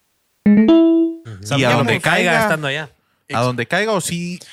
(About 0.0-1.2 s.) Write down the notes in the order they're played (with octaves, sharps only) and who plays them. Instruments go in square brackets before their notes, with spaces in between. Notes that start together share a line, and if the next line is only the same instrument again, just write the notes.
[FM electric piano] G#3
A3
E4